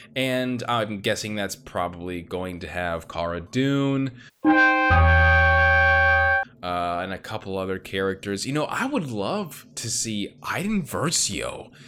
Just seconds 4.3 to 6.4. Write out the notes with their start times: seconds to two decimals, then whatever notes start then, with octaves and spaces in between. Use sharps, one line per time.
4.45 D#4 C5 G5
4.90 E2 C#5 G5 D#6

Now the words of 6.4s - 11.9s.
uh, and a couple other characters. You know, I would love to see Iden Versio,